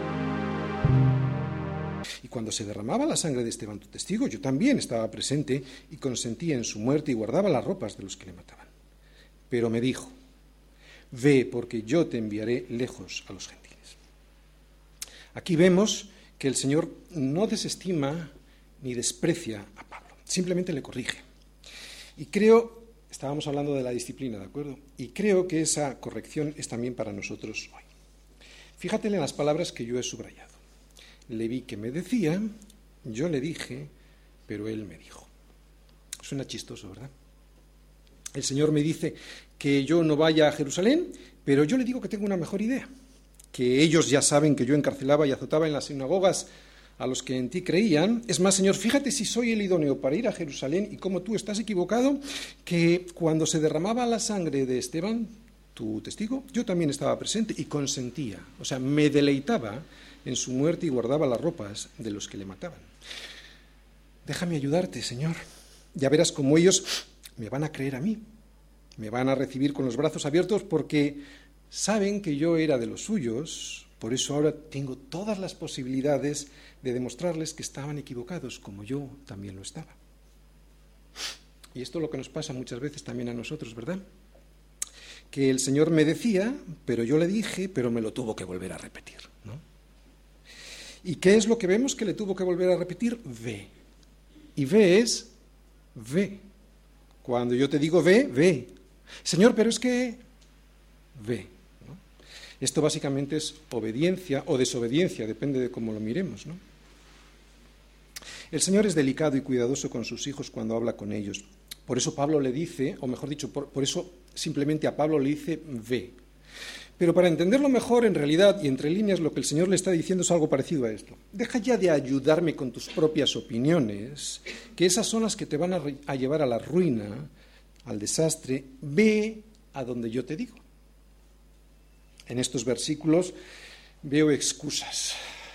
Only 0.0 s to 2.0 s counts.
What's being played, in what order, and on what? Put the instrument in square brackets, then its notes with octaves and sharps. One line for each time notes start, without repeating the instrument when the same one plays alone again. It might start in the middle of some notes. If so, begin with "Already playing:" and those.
Already playing: [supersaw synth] F2 D#3 G#3 C4 G4
[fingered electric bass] C#3
[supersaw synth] F2 D#3 G3 [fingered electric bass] C3